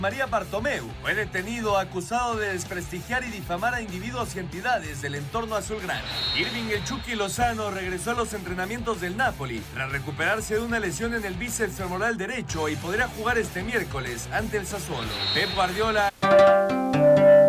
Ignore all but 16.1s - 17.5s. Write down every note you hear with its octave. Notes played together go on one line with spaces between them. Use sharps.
G3 G4
F4
G4
F4
C4
D3
G3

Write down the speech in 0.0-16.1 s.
María Bartomeu, fue detenido acusado de desprestigiar y difamar a individuos y entidades del entorno azulgrana. Irving El Chucky Lozano regresó a los entrenamientos del Napoli tras recuperarse de una lesión en el bíceps femoral derecho y podría jugar este miércoles ante el Sassuolo. Pep Guardiola